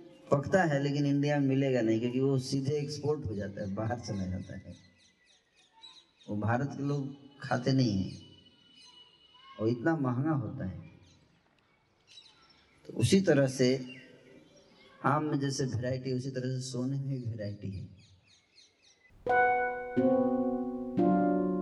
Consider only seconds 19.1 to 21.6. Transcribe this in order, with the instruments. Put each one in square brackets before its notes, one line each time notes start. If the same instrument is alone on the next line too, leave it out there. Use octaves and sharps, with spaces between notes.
[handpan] B4 F#5
B3 C4 F#4
F#3 D4 F4